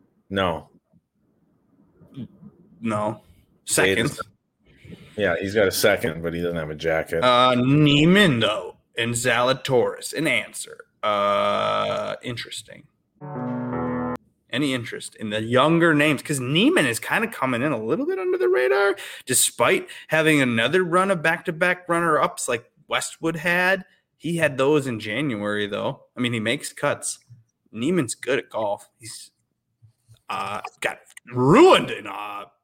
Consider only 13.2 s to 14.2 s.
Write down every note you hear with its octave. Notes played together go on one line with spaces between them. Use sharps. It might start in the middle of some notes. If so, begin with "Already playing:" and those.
Already playing: D3 F#3
B2
E2